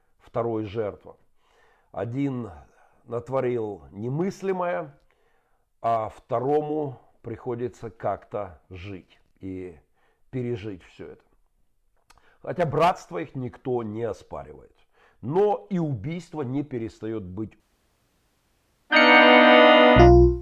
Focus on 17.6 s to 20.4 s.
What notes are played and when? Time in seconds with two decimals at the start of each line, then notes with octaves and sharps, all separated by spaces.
18.92 B3 D4 D#4 F5 G6 C#7
19.96 B1 F4